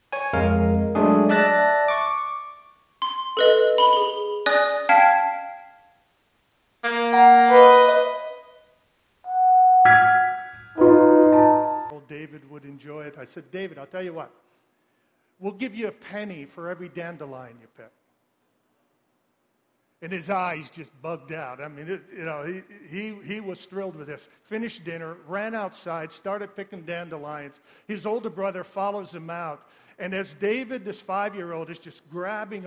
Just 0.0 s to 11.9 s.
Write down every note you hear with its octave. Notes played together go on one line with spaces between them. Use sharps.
C#5 G#5
F2 G#3 A#4 F5
F#3 G#3 A3 D4 G#4
D5 E5 A5 F#6 A6 A#6
C#6 D6
C6
A4 B4 D#5
B5 G7
G#4 G7
D5 G#5 D#6 F#6 A#6
F5 G5 A5 F6 G#6 B6
A#3
F#5 A#5
B4 D#5
F#5
F6 G#6 B6
D#4 F4 B4
A5